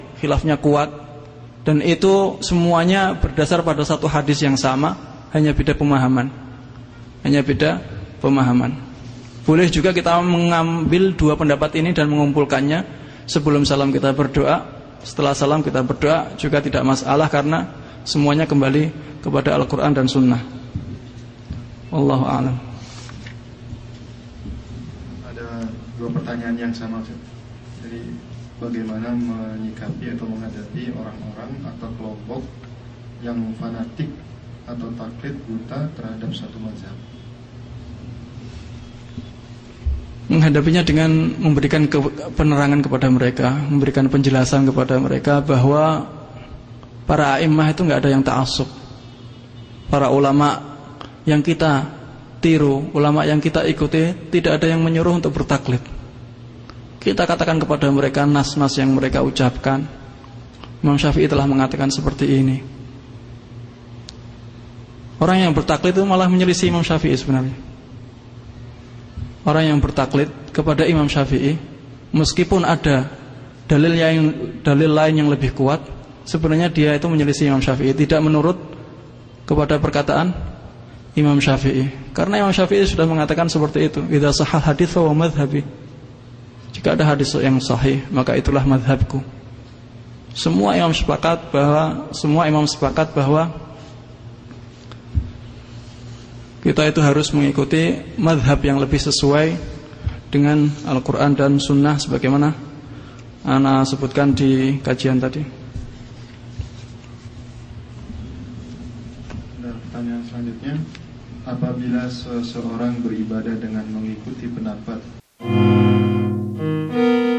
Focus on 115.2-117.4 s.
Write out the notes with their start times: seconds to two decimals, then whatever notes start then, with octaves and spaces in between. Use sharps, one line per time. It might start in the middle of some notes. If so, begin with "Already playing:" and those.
115.44 G#2 B2 F4
116.57 D#3
116.92 B3 A#4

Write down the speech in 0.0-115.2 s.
khilafnya kuat. Dan itu semuanya berdasar pada satu hadis yang sama hanya beda pemahaman. Hanya beda pemahaman. Boleh juga kita mengambil dua pendapat ini dan mengumpulkannya sebelum salam kita berdoa setelah salam kita berdoa juga tidak masalah karena semuanya kembali kepada Al-Quran dan Sunnah. Wallahu a'lam. Ada dua pertanyaan yang sama, Jadi bagaimana menyikapi atau menghadapi orang-orang atau kelompok yang fanatik atau taklid buta terhadap satu mazhab? Menghadapinya dengan memberikan ke, penerangan kepada mereka, memberikan penjelasan kepada mereka bahwa Para imam itu nggak ada yang ta'assub. Para ulama yang kita tiru, ulama yang kita ikuti tidak ada yang menyuruh untuk bertaklid. Kita katakan kepada mereka nas-nas yang mereka ucapkan. Imam Syafi'i telah mengatakan seperti ini. Orang yang bertaklid itu malah menyelisih Imam Syafi'i sebenarnya. Orang yang bertaklid kepada Imam Syafi'i meskipun ada dalil yang dalil lain yang lebih kuat, sebenarnya dia itu menyelisih Imam Syafi'i, tidak menurut kepada perkataan Imam Syafi'i. Karena Imam Syafi'i sudah mengatakan seperti itu, "Idza sahal hadits fa madhhabi." Jika ada hadis yang sahih, maka itulah madhabku. Semua imam sepakat bahwa semua imam sepakat bahwa kita itu harus mengikuti madhab yang lebih sesuai dengan Al-Quran dan Sunnah sebagaimana Ana sebutkan di kajian tadi. Dan pertanyaan selanjutnya, apabila seseorang beribadah dengan mengikuti pendapat